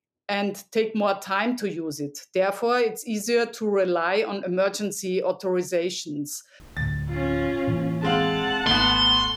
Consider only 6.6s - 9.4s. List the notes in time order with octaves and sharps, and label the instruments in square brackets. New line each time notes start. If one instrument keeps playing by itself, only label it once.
[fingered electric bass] D2 A2 [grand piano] A6
[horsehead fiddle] C#4 F4
[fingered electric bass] A2 E3 A#3
[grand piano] G#3 C4 F5 [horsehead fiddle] F#5 A5
[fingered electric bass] G#1 [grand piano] A3 B3 [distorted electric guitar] C6